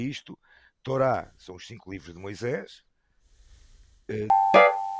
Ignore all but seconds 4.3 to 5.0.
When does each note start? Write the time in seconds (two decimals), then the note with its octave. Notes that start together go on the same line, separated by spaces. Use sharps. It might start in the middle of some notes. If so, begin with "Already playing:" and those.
Already playing: G5 A5
4.54 G#4 B4 D5 F5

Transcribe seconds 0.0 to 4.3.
isto? Torá são os cinco livros de Moisés, uh,